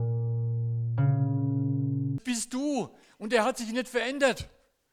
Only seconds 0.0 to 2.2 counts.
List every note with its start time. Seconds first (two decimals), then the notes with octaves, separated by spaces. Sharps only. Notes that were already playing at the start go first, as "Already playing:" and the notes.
Already playing: A#2
0.98 C#3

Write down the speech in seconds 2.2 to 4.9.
bist du. Und der hat sich nicht verändert.